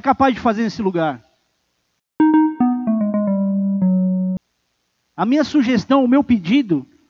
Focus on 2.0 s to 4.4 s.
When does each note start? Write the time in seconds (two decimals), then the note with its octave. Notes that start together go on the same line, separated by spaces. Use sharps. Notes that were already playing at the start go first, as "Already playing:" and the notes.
2.20 D#4
2.34 D#4
2.60 B3
2.87 A3
3.01 G#3
3.14 G#3
3.27 G3
3.82 F#3